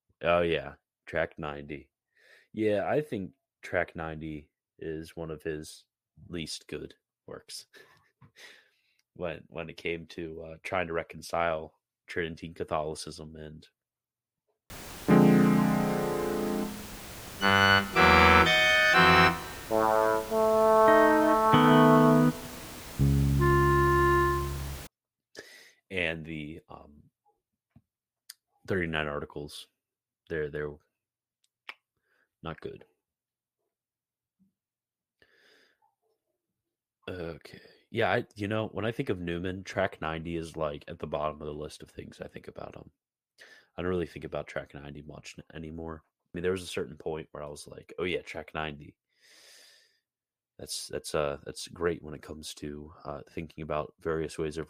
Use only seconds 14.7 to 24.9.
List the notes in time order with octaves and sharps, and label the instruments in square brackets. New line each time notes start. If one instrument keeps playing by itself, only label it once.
[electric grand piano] D3 F3 G#3 C4
[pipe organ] G2 F#6
E2 E3 F#3 A#3 E5 D6
D#5 F#5 G6 A6
F2 E3 C4 F#4 G5 E6
[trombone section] A2
A3
[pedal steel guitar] D#4
D#3 B3
[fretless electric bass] C#2 C#3
[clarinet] F4